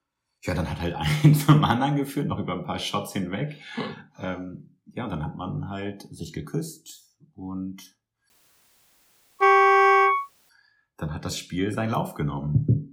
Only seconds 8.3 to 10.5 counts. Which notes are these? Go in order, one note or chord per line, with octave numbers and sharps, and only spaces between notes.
G4 C#6